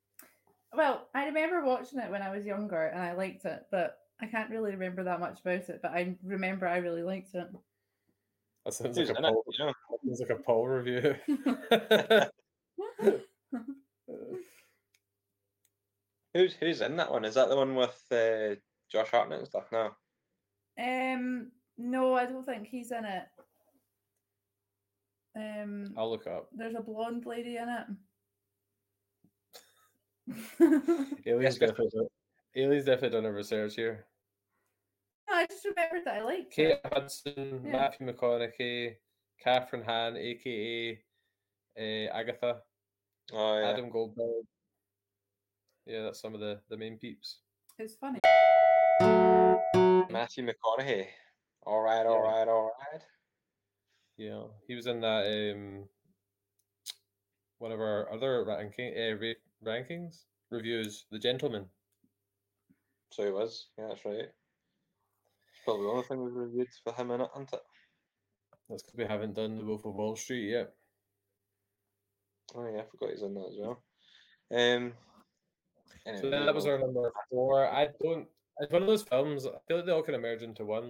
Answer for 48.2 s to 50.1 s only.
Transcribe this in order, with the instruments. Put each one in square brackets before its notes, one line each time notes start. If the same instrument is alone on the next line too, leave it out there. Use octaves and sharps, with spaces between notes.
[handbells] E5 F#5
[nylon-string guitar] F#3 A3
F#3